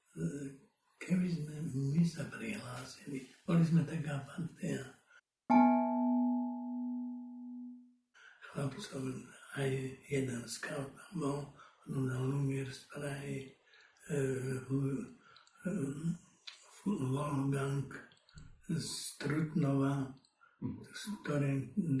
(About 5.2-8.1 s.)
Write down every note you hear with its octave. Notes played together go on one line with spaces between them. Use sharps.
B3 G#5 A5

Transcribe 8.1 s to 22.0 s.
chlapcov, aj jeden scout tam bol, na Lumier z Prahy, e, Wolfgang z Trutnova, s ktorým